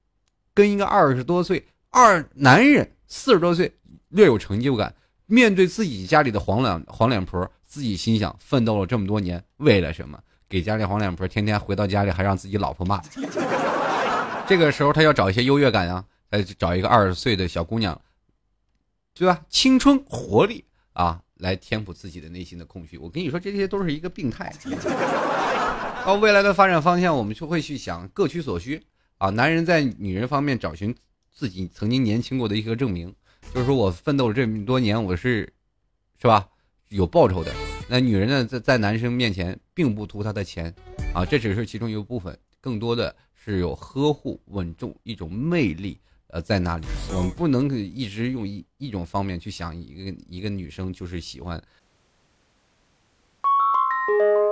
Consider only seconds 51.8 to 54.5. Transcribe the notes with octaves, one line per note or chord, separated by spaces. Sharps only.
C#6
E6
C6
A#6
G#4
D#5
C6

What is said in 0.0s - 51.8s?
跟一个二十多岁二男人。四十多岁，略有成就感，面对自己家里的黄脸黄脸婆，自己心想：奋斗了这么多年，为了什么？给家里黄脸婆天天回到家里还让自己老婆骂。这个时候他要找一些优越感啊，再找一个二十岁的小姑娘，对吧？青春活力啊，来填补自己的内心的空虚。我跟你说，这些都是一个病态。到未来的发展方向，我们就会去想各取所需啊。男人在女人方面找寻。自己曾经年轻过的一个证明，就是说我奋斗了这么多年，我是，是吧？有报酬的。那女人呢，在在男生面前并不图他的钱，啊，这只是其中一个部分，更多的是有呵护、稳重一种魅力，呃，在那里。我们不能一直用一一种方面去想一个一个女生就是喜欢